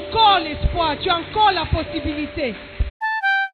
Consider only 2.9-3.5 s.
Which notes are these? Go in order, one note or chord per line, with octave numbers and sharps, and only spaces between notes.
A5
G5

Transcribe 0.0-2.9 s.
encore l'espoir, tu as encore la possibilité.